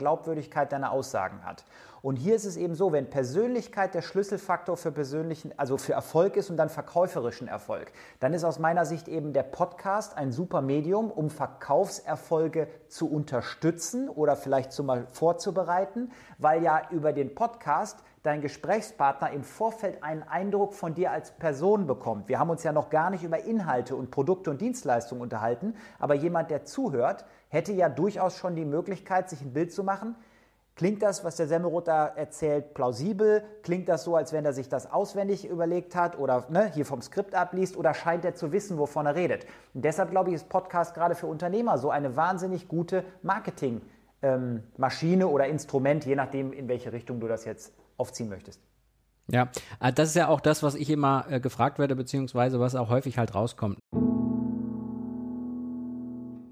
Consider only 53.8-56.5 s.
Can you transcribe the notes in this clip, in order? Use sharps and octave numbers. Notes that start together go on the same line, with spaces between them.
E2 B2 A3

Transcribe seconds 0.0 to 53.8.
Glaubwürdigkeit deiner Aussagen hat. Und hier ist es eben so, wenn Persönlichkeit der Schlüsselfaktor für persönlichen, also für Erfolg ist und dann verkäuferischen Erfolg, dann ist aus meiner Sicht eben der Podcast ein super Medium, um Verkaufserfolge zu unterstützen oder vielleicht zumal vorzubereiten, weil ja über den Podcast dein Gesprächspartner im Vorfeld einen Eindruck von dir als Person bekommt. Wir haben uns ja noch gar nicht über Inhalte und Produkte und Dienstleistungen unterhalten, aber jemand, der zuhört, hätte ja durchaus schon die Möglichkeit, sich ein Bild zu machen, Klingt das, was der Semmelroth da erzählt, plausibel? Klingt das so, als wenn er sich das auswendig überlegt hat oder ne, hier vom Skript abliest? Oder scheint er zu wissen, wovon er redet? Und deshalb glaube ich, ist Podcast gerade für Unternehmer so eine wahnsinnig gute Marketingmaschine ähm, oder Instrument, je nachdem, in welche Richtung du das jetzt aufziehen möchtest. Ja, äh, das ist ja auch das, was ich immer äh, gefragt werde, beziehungsweise was auch häufig halt rauskommt.